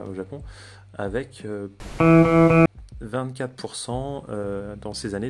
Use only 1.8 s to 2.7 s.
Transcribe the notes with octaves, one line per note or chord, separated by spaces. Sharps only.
E3
E3
E3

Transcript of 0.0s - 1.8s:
au Japon avec